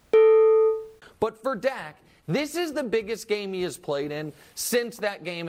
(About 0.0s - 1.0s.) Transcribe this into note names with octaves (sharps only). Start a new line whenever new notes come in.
A4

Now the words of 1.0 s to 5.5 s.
But for Dak, this is the biggest game he has played in since that game